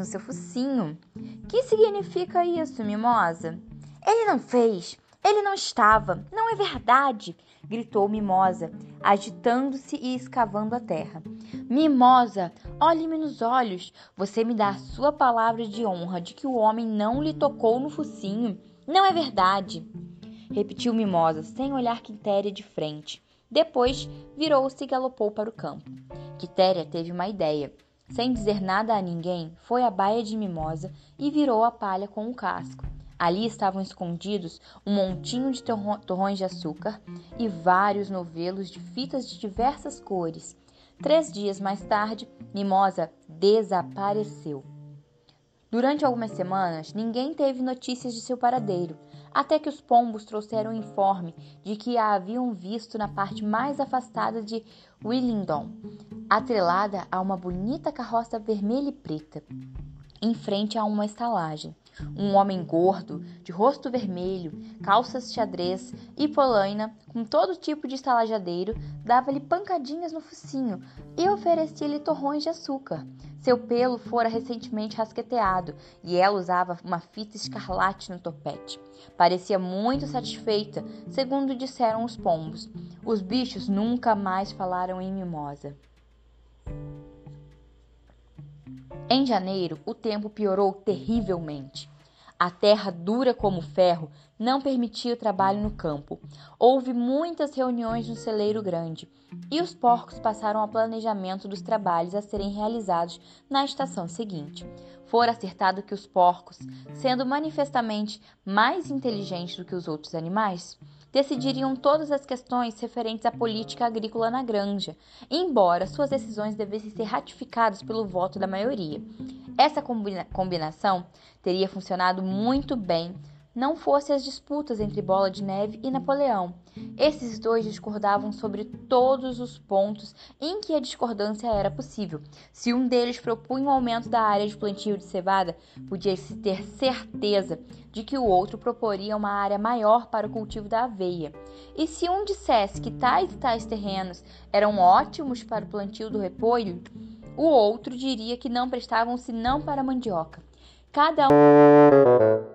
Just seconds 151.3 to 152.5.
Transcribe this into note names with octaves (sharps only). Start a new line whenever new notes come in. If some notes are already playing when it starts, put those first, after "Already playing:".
Already playing: D3
C#3
B2
A2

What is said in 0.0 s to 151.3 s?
no seu focinho. Que significa isso, mimosa? Ele não fez. Ele não estava. Não é verdade gritou Mimosa, agitando-se e escavando a terra. Mimosa, olhe-me nos olhos. Você me dá a sua palavra de honra de que o homem não lhe tocou no focinho. Não é verdade. Repetiu Mimosa, sem olhar Quitéria de frente. Depois virou-se e galopou para o campo. Quitéria teve uma ideia. Sem dizer nada a ninguém, foi à baia de Mimosa e virou a palha com o casco. Ali estavam escondidos um montinho de torrões de açúcar e vários novelos de fitas de diversas cores. Três dias mais tarde, Mimosa desapareceu. Durante algumas semanas, ninguém teve notícias de seu paradeiro, até que os pombos trouxeram o informe de que a haviam visto na parte mais afastada de Willingdon, atrelada a uma bonita carroça vermelha e preta, em frente a uma estalagem. Um homem gordo, de rosto vermelho, calças xadrez e polaina, com todo tipo de estalajadeiro, dava-lhe pancadinhas no focinho e oferecia-lhe torrões de açúcar. Seu pelo fora recentemente rasqueteado e ela usava uma fita escarlate no topete. Parecia muito satisfeita, segundo disseram os pombos. Os bichos nunca mais falaram em mimosa. Em janeiro, o tempo piorou terrivelmente. A terra dura como ferro não permitia o trabalho no campo. Houve muitas reuniões no celeiro grande e os porcos passaram ao planejamento dos trabalhos a serem realizados na estação seguinte. Fora acertado que os porcos, sendo manifestamente mais inteligentes do que os outros animais, decidiriam todas as questões referentes à política agrícola na granja, embora suas decisões devessem ser ratificadas pelo voto da maioria. Essa combina combinação teria funcionado muito bem não fossem as disputas entre Bola de Neve e Napoleão. Esses dois discordavam sobre todos os pontos em que a discordância era possível. Se um deles propunha um aumento da área de plantio de cevada, podia-se ter certeza de que o outro proporia uma área maior para o cultivo da aveia. E se um dissesse que tais e tais terrenos eram ótimos para o plantio do repolho, o outro diria que não prestavam senão para a mandioca. Cada